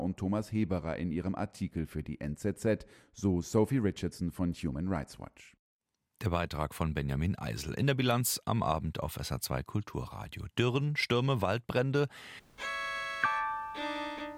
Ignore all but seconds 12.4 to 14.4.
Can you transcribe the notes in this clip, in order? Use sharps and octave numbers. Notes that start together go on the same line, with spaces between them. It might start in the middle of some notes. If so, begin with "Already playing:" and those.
C#5 E5
A5 D6 G6
D4 D#4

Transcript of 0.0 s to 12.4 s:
und Thomas Heberer in ihrem Artikel für die NZZ, so Sophie Richardson von Human Rights Watch. Der Beitrag von Benjamin Eisel. In der Bilanz am Abend auf SA2 Kulturradio. Dürren, Stürme, Waldbrände,